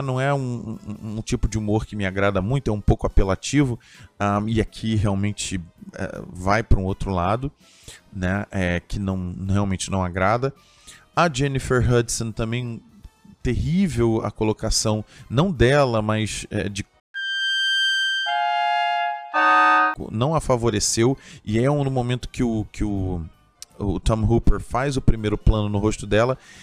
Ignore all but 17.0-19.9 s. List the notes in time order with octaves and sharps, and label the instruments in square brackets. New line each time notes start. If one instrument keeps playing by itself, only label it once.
[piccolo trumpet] G6
[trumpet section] F5 G#5
[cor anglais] D#4 [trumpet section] C#5 F#5 [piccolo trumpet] A5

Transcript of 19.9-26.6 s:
não a favoreceu, e é um, no momento que o, que o o Tom Hooper faz o primeiro plano no rosto dela